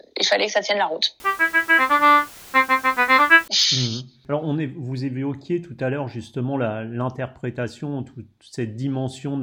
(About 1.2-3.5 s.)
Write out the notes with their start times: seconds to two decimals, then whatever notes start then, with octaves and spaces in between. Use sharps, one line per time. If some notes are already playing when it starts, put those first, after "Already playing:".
1.25 G4
1.40 E4
1.54 E4
1.69 E4
1.79 C4
1.90 D4
2.01 D4
2.55 C4
2.70 C4
2.84 C4
2.98 B3
3.09 C4
3.19 D4
3.31 E4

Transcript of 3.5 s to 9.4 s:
Mmh. Alors, on est, vous évoquiez tout à l'heure justement la, l'interprétation, toute cette dimension de